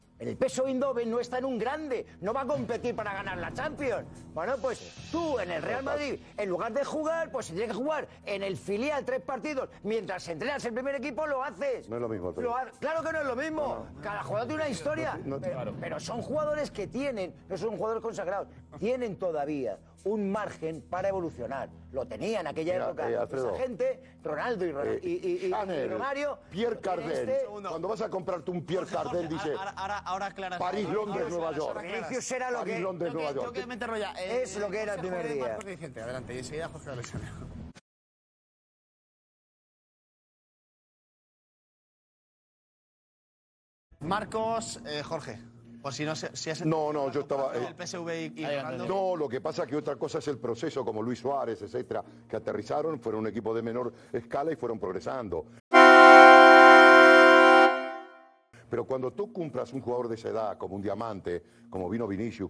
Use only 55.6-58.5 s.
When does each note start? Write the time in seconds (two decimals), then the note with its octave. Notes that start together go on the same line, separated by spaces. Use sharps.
55.74 C4 E4 F#4 F5 G5 C6